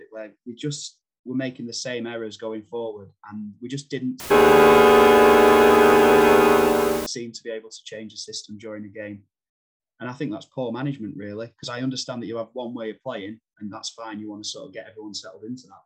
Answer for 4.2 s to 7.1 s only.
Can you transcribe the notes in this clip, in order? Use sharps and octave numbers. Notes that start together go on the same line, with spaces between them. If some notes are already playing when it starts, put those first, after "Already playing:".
D#2 D3 D#3 B3 G#4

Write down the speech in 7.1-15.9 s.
seem to be able to change the system during the game. And I think that's poor management, really, because I understand that you have one way of playing and that's fine. You want to sort of get everyone settled into that.